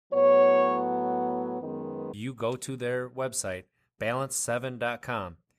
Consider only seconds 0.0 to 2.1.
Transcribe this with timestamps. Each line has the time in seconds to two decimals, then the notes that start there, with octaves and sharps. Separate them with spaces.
0.12 A2 F#3 B3 C#5
1.60 F#2 D#3 G#3 B3